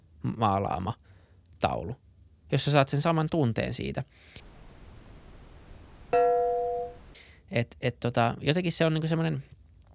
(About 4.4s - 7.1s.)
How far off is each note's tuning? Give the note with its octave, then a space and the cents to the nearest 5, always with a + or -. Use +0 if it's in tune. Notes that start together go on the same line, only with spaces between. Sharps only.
B4 -15 F5 +10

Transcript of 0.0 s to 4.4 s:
maalaama taulu, jos sä saat sen saman tunteen siitä.